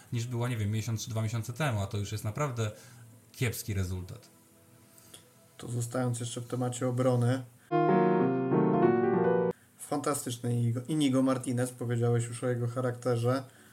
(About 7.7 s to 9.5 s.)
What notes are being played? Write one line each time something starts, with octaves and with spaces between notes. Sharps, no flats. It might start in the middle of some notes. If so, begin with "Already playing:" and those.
Already playing: D#3 F4
F#3 A#3
C3
D#3 F#3 A3
F4
A#2 F#4
G4
F3 A#3
B4